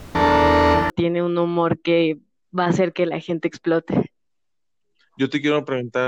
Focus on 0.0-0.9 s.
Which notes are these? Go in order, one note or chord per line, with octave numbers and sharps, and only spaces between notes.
E2 D4 A4 A#4